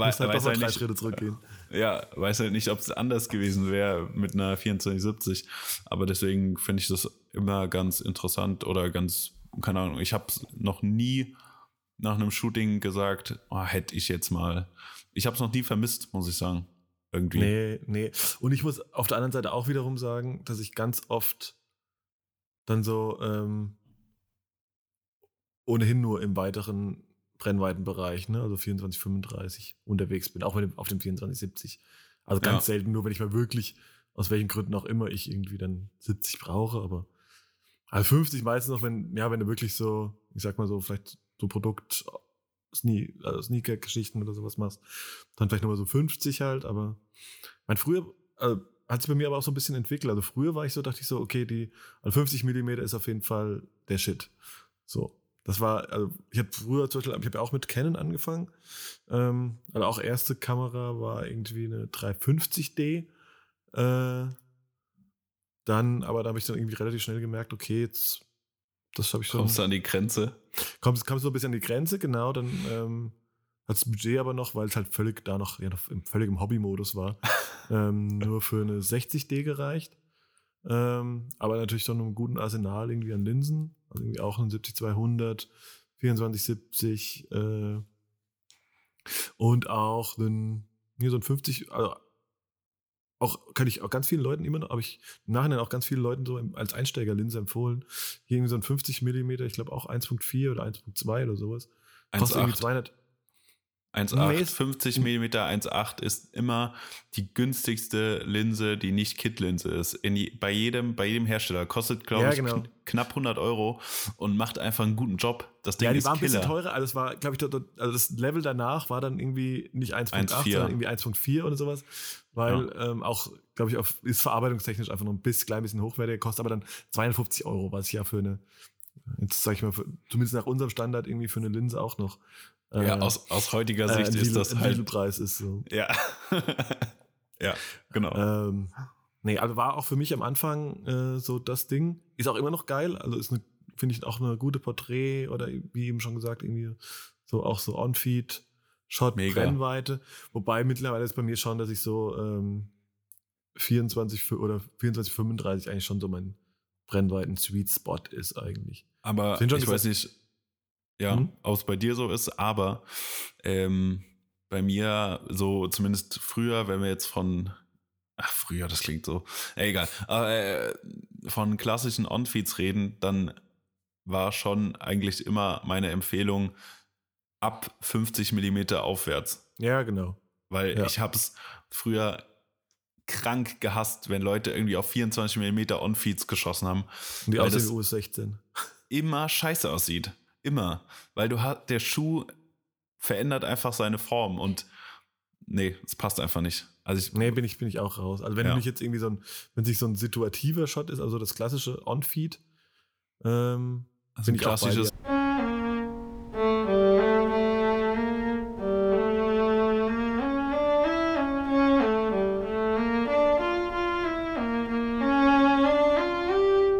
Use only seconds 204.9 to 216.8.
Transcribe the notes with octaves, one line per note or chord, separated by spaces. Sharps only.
C#4
A#3
A3
G3
A3
A3
A#3
G3
A3
A#3
C#4
D4
E4
C#4
C#4
A3
G3
A3
A#3
D4
F4
F4
E4
A#3
A#3
C#4
D4
F4
G4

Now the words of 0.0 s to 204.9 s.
weiß, halt weiß halt drei nicht, Schritte zurückgehen. Ja, weiß halt nicht, ob es anders gewesen wäre mit einer 2470. Aber deswegen finde ich das immer ganz interessant oder ganz, keine Ahnung, ich habe noch nie nach einem Shooting gesagt, oh, hätte ich jetzt mal. Ich habe es noch nie vermisst, muss ich sagen. Irgendwie. Nee, nee. Und ich muss auf der anderen Seite auch wiederum sagen, dass ich ganz oft dann so, ähm, ohnehin nur im weiteren Brennweitenbereich, ne, also 24, 35 unterwegs bin, auch auf dem 24, 70. Also ganz ja. selten, nur wenn ich mal wirklich, aus welchen Gründen auch immer, ich irgendwie dann 70 brauche, aber also 50 meistens noch, wenn, ja, wenn du wirklich so, ich sag mal so, vielleicht so Produkt, Sne also Sneaker-Geschichten oder sowas machst, dann vielleicht nochmal so 50 halt, aber mein früher, also hat sich bei mir aber auch so ein bisschen entwickelt. Also früher war ich so, dachte ich so, okay, die also 50 Millimeter ist auf jeden Fall der Shit. So. Das war, also ich habe früher zum Beispiel, ich habe ja auch mit Canon angefangen. Ähm, also auch erste Kamera war irgendwie eine 350D. Äh, dann, aber da habe ich dann irgendwie relativ schnell gemerkt, okay, jetzt, das habe ich schon. Kommst du an die Grenze? Kommst, kommst so ein bisschen an die Grenze, genau. Dann ähm, das Budget aber noch, weil es halt völlig da noch, ja, noch im, völlig im Hobby-Modus war, ähm, nur für eine 60D gereicht. Ähm, aber natürlich schon einem guten Arsenal irgendwie an Linsen. Also irgendwie auch ein 70-200, 24-70 äh, und auch ein, hier so ein 50, also auch kann ich auch ganz vielen Leuten immer noch, habe ich im Nachhinein auch ganz vielen Leuten so als Einsteigerlinse empfohlen. Hier irgendwie so ein 50 Millimeter, ich glaube auch 1.4 oder 1.2 oder sowas. Kostet irgendwie 200, 1,8, 50 mm 1,8 ist immer die günstigste Linse, die nicht Kit-Linse ist. In die, bei jedem, bei jedem Hersteller kostet, glaube ja, ich, genau. knapp 100 Euro und macht einfach einen guten Job. Das Ding ja, die ist war ein bisschen teurer. Also, es war, glaube ich, also das Level danach war dann irgendwie nicht 1,8, sondern irgendwie 1,4 oder sowas. Weil ja. ähm, auch, glaube ich, auf, ist verarbeitungstechnisch einfach noch ein bisschen, klein bisschen hochwertiger, kostet aber dann 52 Euro, was ich ja für eine, jetzt sag ich mal, für, zumindest nach unserem Standard irgendwie für eine Linse auch noch ja, äh, aus, aus heutiger äh, Sicht äh, ist das halt. Preis ist so. Ja. ja, genau. Ähm, nee, also war auch für mich am Anfang äh, so das Ding. Ist auch immer noch geil. Also ist eine, finde ich auch eine gute Porträt oder wie eben schon gesagt, irgendwie so auch so On-Feed, Shot, Mega. Brennweite. Wobei mittlerweile ist bei mir schon, dass ich so ähm, 24 oder 24, 35 eigentlich schon so mein Brennweiten Sweet Spot ist eigentlich. Aber ich weiß nicht, ja, mhm. ob bei dir so ist, aber ähm, bei mir so zumindest früher, wenn wir jetzt von ach früher, das klingt so, egal, äh, von klassischen On-Feeds reden, dann war schon eigentlich immer meine Empfehlung ab 50 Millimeter aufwärts. Ja, genau. Weil ja. ich hab's früher krank gehasst, wenn Leute irgendwie auf 24 Millimeter On-Feeds geschossen haben. Und die aussehen US 16. Immer scheiße aussieht. Immer. Weil du hast, der Schuh verändert einfach seine Form und nee, es passt einfach nicht. Also ich, nee, bin ich, bin ich auch raus. Also wenn ja. du nicht jetzt irgendwie so ein, wenn sich so ein situativer Shot ist, also das klassische On-Feed, ähm, also ein klassisches